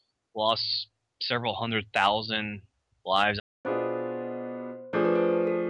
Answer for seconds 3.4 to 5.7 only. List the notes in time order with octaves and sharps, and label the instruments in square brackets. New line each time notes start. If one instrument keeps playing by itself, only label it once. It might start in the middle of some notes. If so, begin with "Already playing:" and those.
[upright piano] B2 B3 D4 F4 G#4 [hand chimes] C5
[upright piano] F3 A3 D4 G#4 [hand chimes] C5
[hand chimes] B4
C5
A4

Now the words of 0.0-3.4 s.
lost several hundred thousand lives.